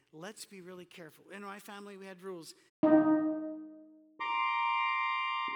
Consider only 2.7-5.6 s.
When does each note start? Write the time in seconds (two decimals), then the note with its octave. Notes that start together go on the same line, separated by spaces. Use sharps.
2.83 D#4
4.20 A#5 C6 D6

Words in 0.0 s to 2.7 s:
Let's be really careful. In my family, we had rules.